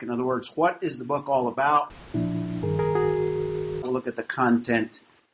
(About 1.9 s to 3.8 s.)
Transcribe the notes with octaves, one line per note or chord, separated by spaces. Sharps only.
A#2 F3 D4 E4
G2 D#3 G#4 A#4
G#4 A#4
F#4 G#4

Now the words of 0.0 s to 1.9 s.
In other words, what is the book all about?